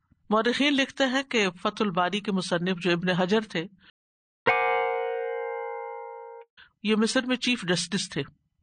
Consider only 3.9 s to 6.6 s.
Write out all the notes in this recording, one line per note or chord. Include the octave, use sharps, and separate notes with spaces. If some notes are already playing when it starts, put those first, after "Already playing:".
A#4 C5 F#5 G#5 D6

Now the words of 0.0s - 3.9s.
مورخین لکھتے ہیں کہ فت الباری کے مصنف جو ابن حجر تھے،